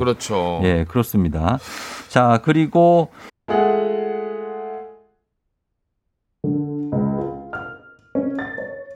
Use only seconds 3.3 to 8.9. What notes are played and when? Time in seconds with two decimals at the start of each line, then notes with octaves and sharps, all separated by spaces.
3.48 G#3 A3 F4 G#4 F#5
6.44 D3
6.92 C#2
7.18 F4
7.53 F6
8.15 C#4
8.39 A6
8.58 C#5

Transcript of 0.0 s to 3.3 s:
그렇죠. 예, 그렇습니다. 자, 그리고